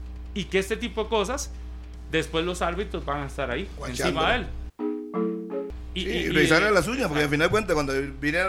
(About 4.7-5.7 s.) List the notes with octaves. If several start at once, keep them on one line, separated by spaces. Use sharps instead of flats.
B3 D#4 G#4
F#3 A3 E4 A4
C#4 G#4 C#5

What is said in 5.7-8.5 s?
Y, Sí, y- y- revisarle las uñas, porque al final de cuentas, cuando viene la